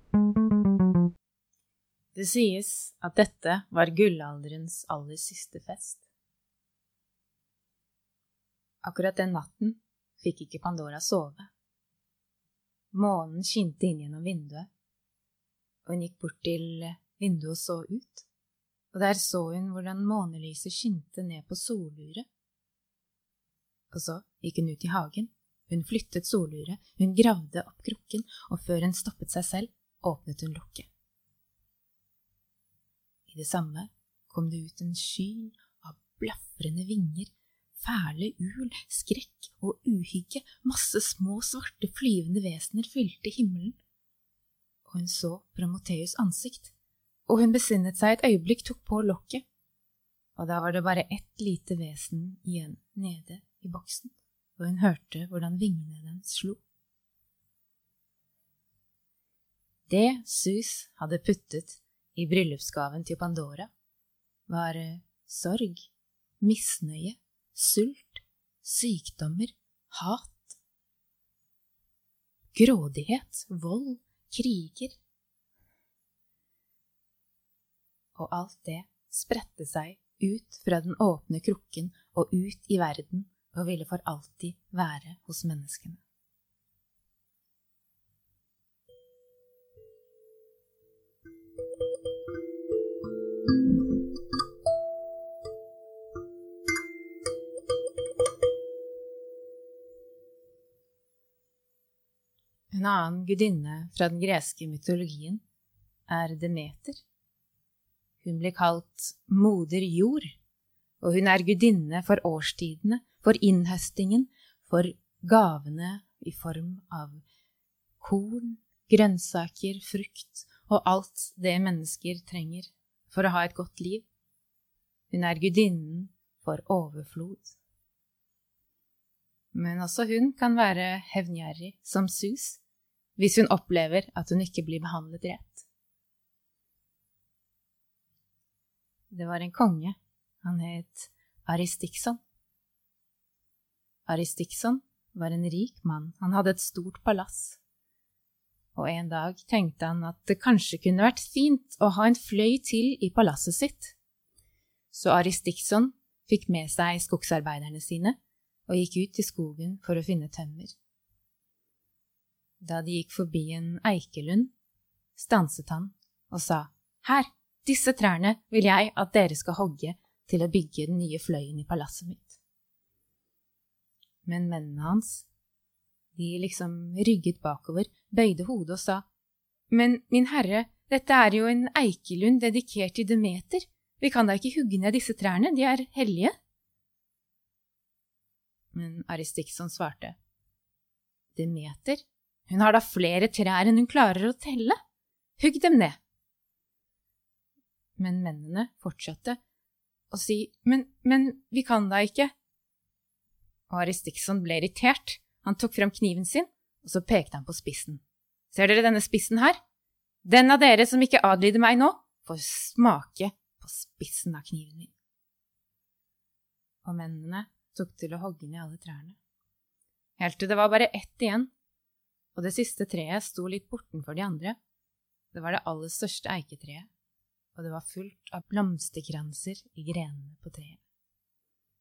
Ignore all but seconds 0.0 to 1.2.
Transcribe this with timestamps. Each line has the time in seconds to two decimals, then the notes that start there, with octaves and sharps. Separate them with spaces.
0.14 G#3
0.36 A3
0.51 G#3
0.65 G3
0.80 F#3
0.95 F3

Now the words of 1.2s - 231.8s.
Det sies at dette var gullalderens aller siste fest. Akkurat den natten fikk ikke Pandora sove. Månen skinte inn gjennom vinduet, og hun gikk bort til vinduet og så ut, og der så hun hvordan månelyset skinte ned på soluret. Og så gikk hun ut i hagen, hun flyttet soluret, hun gravde opp krukken, og før hun stoppet seg selv, åpnet hun lukket. I det samme kom det ut en sky av blafrende vinger, fæle ul, skrekk og uhygge, masse små, svarte, flyvende vesener fylte himmelen. Og hun så Promoteus' ansikt, og hun besinnet seg et øyeblikk, tok på lokket, og da var det bare ett lite vesen igjen nede i boksen, og hun hørte hvordan vingene dens slo. Det Sus hadde puttet i bryllupsgaven til Pandora var eh, sorg, misnøye, sult, sykdommer, hat, grådighet, vold, kriger. Og alt det spredte seg ut fra den åpne krukken og ut i verden og ville for alltid være hos menneskene. En annen gudinne fra den greske mytologien er Demeter. Hun blir kalt moder jord, og hun er gudinne for årstidene, for innhøstingen, for gavene i form av korn, grønnsaker, frukt og alt det mennesker trenger for å ha et godt liv. Hun er gudinnen for overflod. Men også hun kan være hevngjerrig som sus hvis hun opplever at hun ikke blir behandlet rett. Det var en konge. Han het Aristikson. Aristikson var en rik mann. Han hadde et stort palass. Og en dag tenkte han at det kanskje kunne vært fint å ha en fløy til i palasset sitt. Så Aristikson fikk med seg skogsarbeiderne sine og gikk ut i skogen for å finne tømmer. Da de gikk forbi en eikelund, stanset han og sa, Her, disse trærne vil jeg at dere skal hogge til å bygge den nye fløyen i palasset mitt. Men mennene hans, de liksom rygget bakover, bøyde hodet og sa, Men min herre, dette er jo en eikelund dedikert til Demeter, vi kan da ikke hugge ned disse trærne, de er hellige. Men Aristikson svarte, Demeter, hun har da flere trær enn hun klarer å telle, hugg dem ned. Men mennene fortsatte å si, men, men vi kan da ikke. Og Aristikson ble irritert, han tok frem kniven sin, og så pekte han på spissen. Ser dere denne spissen her? Den av dere som ikke adlyder meg nå, får smake på spissen av kniven min. Og mennene tok til å hogge ned alle trærne. Helt til det var bare ett igjen, og det siste treet sto litt bortenfor de andre. Det var det aller største eiketreet, og det var fullt av blomsterkranser i grenene på treet.